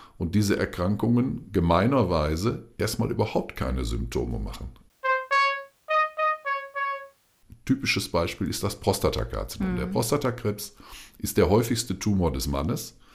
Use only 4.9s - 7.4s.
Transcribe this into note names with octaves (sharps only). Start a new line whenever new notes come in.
C5
C#5
D#5
D#5
C#5
C#5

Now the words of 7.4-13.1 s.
Typisches Beispiel ist das Prostatakarzinom. Mhm. Der Prostatakrebs ist der häufigste Tumor des Mannes.